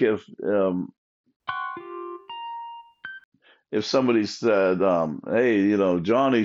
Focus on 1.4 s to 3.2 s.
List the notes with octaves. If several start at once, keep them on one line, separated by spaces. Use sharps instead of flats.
F#5 G5 C6 C#6 F#6
F4 G4
A#5
G6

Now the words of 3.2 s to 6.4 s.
if somebody said, um, "Hey, you know, Johnny